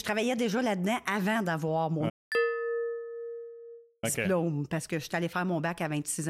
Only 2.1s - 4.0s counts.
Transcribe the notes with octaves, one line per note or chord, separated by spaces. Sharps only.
A#4 A6